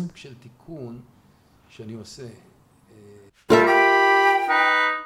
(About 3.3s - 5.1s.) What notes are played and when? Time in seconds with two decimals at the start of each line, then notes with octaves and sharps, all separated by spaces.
3.50 G3 F4 A4 A#4 E5
3.67 G4 G5 B5
4.49 D#4 B4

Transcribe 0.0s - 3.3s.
זה סוג של תיקון שאני עושה. אה,